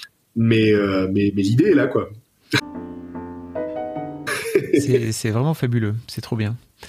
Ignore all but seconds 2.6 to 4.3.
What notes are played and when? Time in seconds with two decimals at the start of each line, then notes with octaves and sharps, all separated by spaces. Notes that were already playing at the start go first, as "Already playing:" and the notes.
Already playing: F2 D4
2.74 F2
3.15 F2
3.55 D#4 B4 D#5
3.75 D#5 F#5
3.96 D3 D#5 F#5